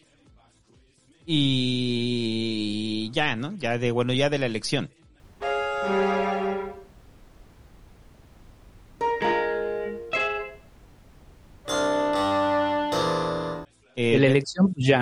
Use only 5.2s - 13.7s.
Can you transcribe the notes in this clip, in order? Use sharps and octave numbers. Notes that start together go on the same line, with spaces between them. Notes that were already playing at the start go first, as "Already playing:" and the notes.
G#4 C#5 F5
G3
A#4
G#3 F4 A#4
G#4 C5 E5
C2 D4 F5 C6
G2 G3
E2 A#2 C5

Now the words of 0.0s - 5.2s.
Y ya, ¿no? Ya de, bueno, ya de la elección.